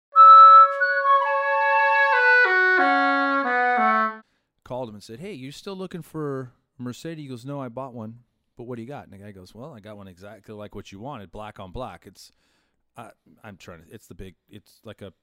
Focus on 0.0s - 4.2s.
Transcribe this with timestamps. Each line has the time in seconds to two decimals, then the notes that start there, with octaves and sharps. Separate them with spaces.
0.15 C#5 E6
0.81 F#6
1.03 C#6
1.20 B5
1.25 A5
2.13 B4
2.45 F#4
2.78 C#4 F#5
3.44 B3 F#5
3.77 A3